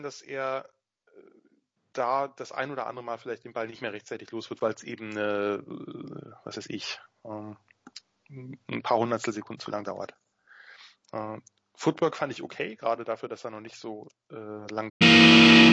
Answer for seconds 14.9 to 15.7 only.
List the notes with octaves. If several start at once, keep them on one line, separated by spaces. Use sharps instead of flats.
E3 A#3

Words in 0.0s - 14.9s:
dass er äh, da das ein oder andere Mal vielleicht den Ball nicht mehr rechtzeitig los wird, weil es eben, äh, was weiß ich, ähm, ein paar Hundertstel Sekunden zu lang dauert. Footwork fand ich okay, gerade dafür, dass er noch nicht so äh, lang